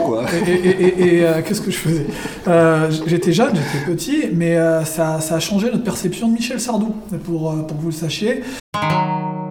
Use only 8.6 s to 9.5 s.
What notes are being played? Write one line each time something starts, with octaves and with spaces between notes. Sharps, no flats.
G#3
D#3
F#3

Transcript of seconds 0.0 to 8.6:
sais quoi Et, qu'est-ce que je faisais J'étais jeune, j'étais petit, mais ça, ça a changé notre perception de Michel Sardou, pour, pour que vous le sachiez.